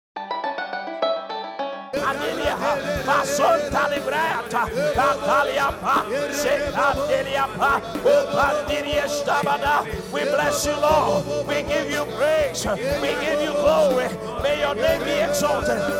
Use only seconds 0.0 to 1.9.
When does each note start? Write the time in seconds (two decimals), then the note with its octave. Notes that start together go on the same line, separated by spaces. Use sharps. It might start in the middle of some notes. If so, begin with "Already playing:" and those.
0.16 G3 A5
0.31 E4 B5
0.44 C#4 A5
0.58 G3 F#5
0.73 G3 F#5
0.87 E4
1.02 C#4 E5
1.16 G3
1.29 G3 A4
1.44 E4
1.59 C#4
1.73 G3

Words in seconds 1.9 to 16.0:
aniliaha. Bason talibrayata. Kakaliapa. Shekandeliapa. We bless you, Lord. We give you praise. We give you glory. May your name be exalted.